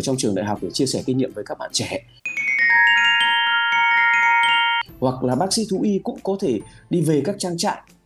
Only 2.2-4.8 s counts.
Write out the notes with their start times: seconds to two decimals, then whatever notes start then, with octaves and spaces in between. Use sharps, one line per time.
2.26 D#7
2.37 C#7
2.48 C7
2.59 A#6
2.70 A#5 G#6
2.87 F7
2.96 F6 D#7
3.05 F7
3.21 A#5 G7
3.47 F6
3.72 A#5 C#7
3.91 A#6
3.97 F6 C7
4.14 D#7
4.23 A#5 C#7
4.43 G7
4.48 F6 F7